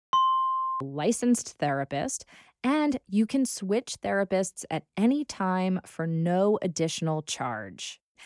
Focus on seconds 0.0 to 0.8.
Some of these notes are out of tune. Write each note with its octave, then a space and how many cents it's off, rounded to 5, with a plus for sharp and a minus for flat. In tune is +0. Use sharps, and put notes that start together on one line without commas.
C6 +5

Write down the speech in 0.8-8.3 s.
licensed therapist, and you can switch therapists at any time for no additional charge.